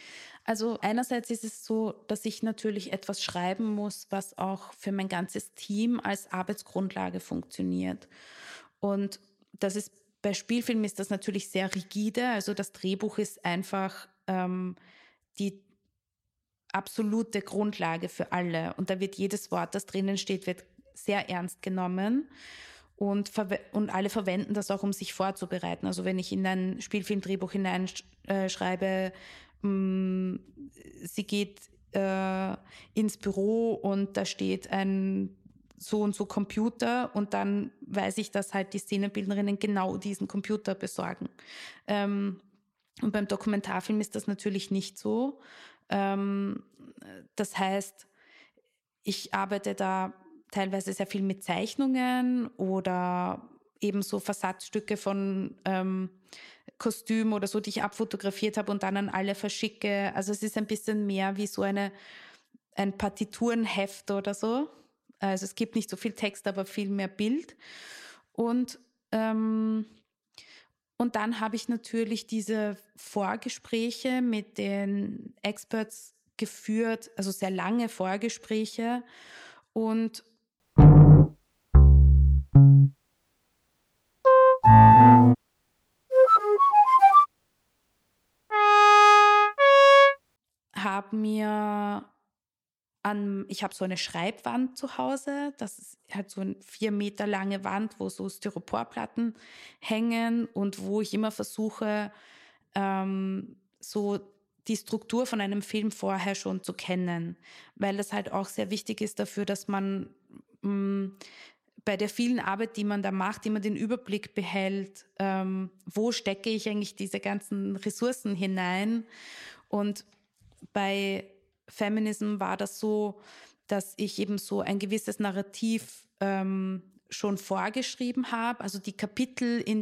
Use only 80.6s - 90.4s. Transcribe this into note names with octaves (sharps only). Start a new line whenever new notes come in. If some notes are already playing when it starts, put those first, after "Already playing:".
F#1 C2 D3 D#3
C#2
C#3
C5
A1 A2 A5
A#2 B3
C5
E6
G#4
C#6
G#5
C6
G5
D6
G#4
C#5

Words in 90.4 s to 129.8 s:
habe mir an, ich habe so eine Schreibwand zu Hause, das ist halt so eine vier Meter lange Wand, wo so Styroporplatten hängen und wo ich immer versuche, ähm, so die Struktur von einem Film vorher schon zu kennen, weil das halt auch sehr wichtig ist dafür, dass man mh, mm, bei der vielen Arbeit, die man da macht, immer den Überblick behält, ähm, wo stecke ich eigentlich diese ganzen Ressourcen hinein. Und bei Feminism war das so, dass ich eben so ein gewisses Narrativ ähm, schon vorgeschrieben habe, also die Kapitel, in